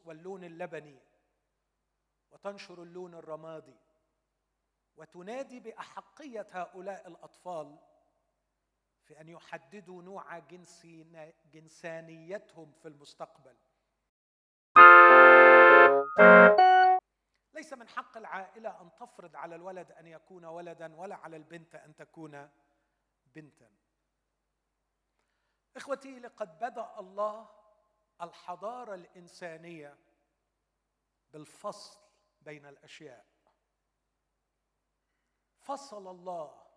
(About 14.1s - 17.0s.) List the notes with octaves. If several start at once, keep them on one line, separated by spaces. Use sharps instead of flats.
F4 A4 C5 D#6 F6
C3
C#3
F#3 G#3 A#3 C5
F#4 F#6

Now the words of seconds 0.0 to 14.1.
واللون اللبني وتنشر اللون الرمادي وتنادي بأحقية هؤلاء الأطفال في أن يحددوا نوع جنسي جنسانيتهم في المستقبل.